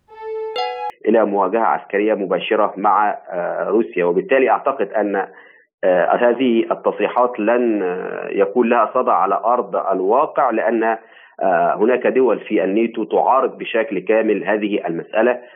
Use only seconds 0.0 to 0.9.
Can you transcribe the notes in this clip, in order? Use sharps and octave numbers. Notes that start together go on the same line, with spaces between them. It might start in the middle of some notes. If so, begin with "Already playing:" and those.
A4
B4 F#5 G#5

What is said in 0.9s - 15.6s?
إلى مواجهة عسكرية مباشرة مع روسيا. وبالتالي أعتقد أن آه، هذه التصريحات لن آه، يكون لها صدى على أرض الواقع لأن آه، هناك دول في الناتو تعارض بشكل كامل هذه المسألة